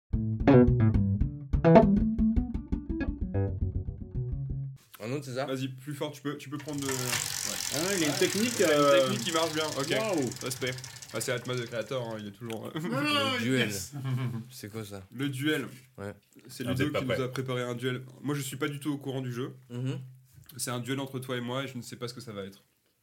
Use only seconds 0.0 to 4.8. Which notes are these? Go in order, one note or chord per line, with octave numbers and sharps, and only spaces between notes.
A2
A2
C#3
B2
B2
A2
G2
D3
D3
E3
A3
G3
G3
A3
A3
B3
D4
D4
E4
C#4
D4
F#3
G2
F#2
F#2
F#2
G2
F#2
B2
C#3
C#3